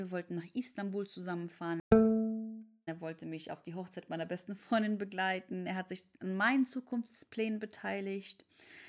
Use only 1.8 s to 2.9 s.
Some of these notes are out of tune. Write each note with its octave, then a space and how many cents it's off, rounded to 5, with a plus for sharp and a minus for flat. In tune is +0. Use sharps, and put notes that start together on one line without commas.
A3 +10